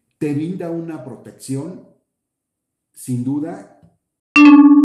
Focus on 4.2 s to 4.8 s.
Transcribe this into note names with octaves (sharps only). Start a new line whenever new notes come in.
D4
C#4